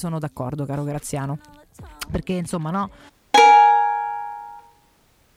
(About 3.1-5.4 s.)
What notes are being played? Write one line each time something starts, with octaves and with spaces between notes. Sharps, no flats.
A#4 G#5